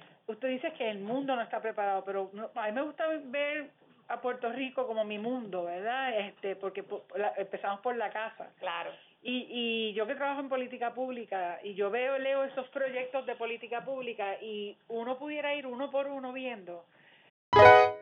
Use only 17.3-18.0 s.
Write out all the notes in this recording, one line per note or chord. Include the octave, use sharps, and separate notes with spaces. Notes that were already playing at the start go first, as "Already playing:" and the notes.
G#4 B4 D#5 F#5 B5